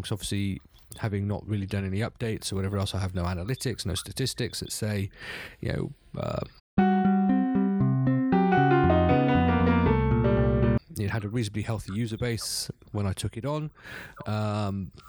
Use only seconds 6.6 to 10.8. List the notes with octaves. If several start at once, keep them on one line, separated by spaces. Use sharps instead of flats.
G3 F#4
G3
C4
G3
C3
C4
F#3 G4
F#4
C#3
F4
F2
D#4
C#3 B3
B3
F2
A#3
F2
A#3
C2 A3
A#2
G3
C2
A#2 G3